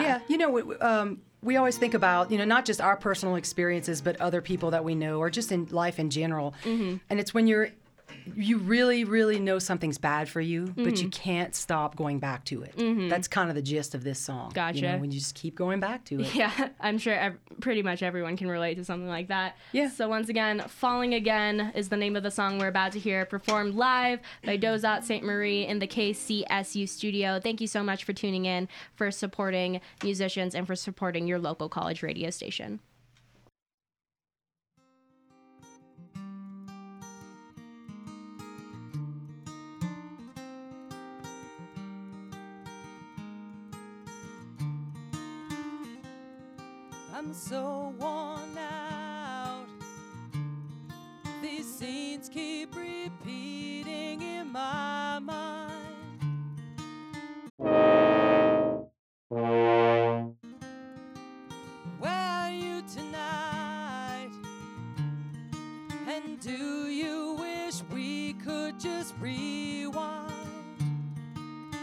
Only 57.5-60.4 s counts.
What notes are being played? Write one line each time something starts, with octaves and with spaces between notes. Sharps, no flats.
D#2 A2 C3 D#4 D#5
A#2